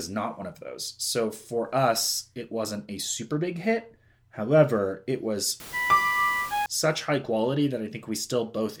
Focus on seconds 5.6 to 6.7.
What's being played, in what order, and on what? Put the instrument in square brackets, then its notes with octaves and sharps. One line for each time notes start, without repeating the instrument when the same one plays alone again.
[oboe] B5
[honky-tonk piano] D6
[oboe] G#5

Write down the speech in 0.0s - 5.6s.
is not one of those. So for us, it wasn't a super big hit. However, it was